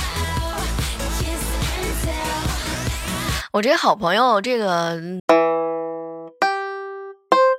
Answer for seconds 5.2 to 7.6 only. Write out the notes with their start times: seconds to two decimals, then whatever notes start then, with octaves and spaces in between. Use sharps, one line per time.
5.29 E3
6.42 G4
7.32 C5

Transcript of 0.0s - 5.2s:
我这好朋友，这个